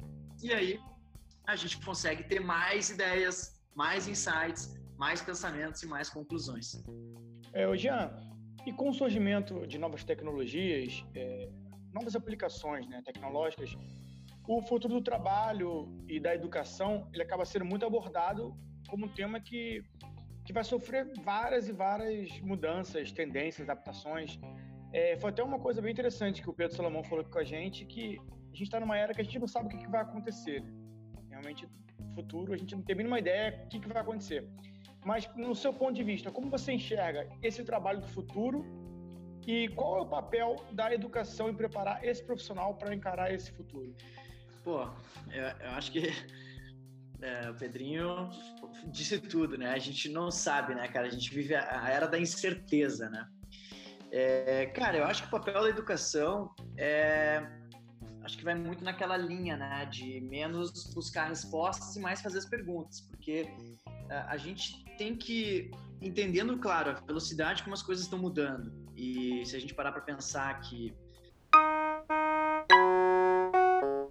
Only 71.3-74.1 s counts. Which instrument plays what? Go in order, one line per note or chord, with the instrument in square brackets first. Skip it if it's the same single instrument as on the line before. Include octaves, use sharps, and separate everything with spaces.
[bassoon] D#4 [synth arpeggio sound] D#6
[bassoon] D#4
[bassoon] F#3 [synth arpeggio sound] B5 G#6 B6
[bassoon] F#4
C#3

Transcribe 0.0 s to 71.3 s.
E aí a gente consegue ter mais ideias, mais insights, mais pensamentos e mais conclusões. É, Jean, e com o surgimento de novas tecnologias, é, novas aplicações né, tecnológicas, o futuro do trabalho e da educação ele acaba sendo muito abordado como um tema que, que vai sofrer várias e várias mudanças, tendências, adaptações. É, foi até uma coisa bem interessante que o Pedro Salomão falou com a gente, que a gente está numa era que a gente não sabe o que, que vai acontecer. Realmente, no futuro, a gente não tem a mínima ideia do que, que vai acontecer. Mas, no seu ponto de vista, como você enxerga esse trabalho do futuro e qual é o papel da educação em preparar esse profissional para encarar esse futuro? Pô, eu, eu acho que é, o Pedrinho disse tudo, né? A gente não sabe, né, cara? A gente vive a, a era da incerteza, né? É, cara, eu acho que o papel da educação é acho que vai muito naquela linha, né, de menos buscar respostas e mais fazer as perguntas, porque uh, a gente tem que entendendo, claro, a velocidade como as coisas estão mudando. E se a gente parar para pensar que